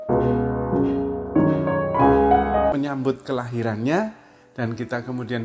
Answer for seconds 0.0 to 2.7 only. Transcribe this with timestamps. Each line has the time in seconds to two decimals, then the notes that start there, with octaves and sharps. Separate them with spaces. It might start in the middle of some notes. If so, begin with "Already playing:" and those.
Already playing: D#5
0.09 C#2 B2
0.72 F#2 C#3
1.35 F#2 D#3 C#5
1.67 C#5
1.94 B5
1.98 C#2 C#3 G#5
2.31 F#5
2.54 D#5